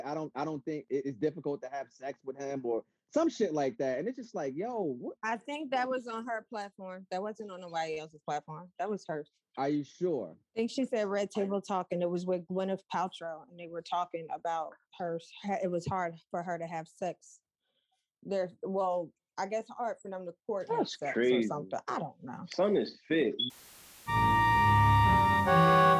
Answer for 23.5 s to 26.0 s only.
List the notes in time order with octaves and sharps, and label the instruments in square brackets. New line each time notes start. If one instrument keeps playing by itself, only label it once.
[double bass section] A1 G2 [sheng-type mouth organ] A#5 D6
[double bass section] C#2 G#2
F#1 D#2 G3
[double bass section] E3 [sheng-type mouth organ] G4 C#5 F#5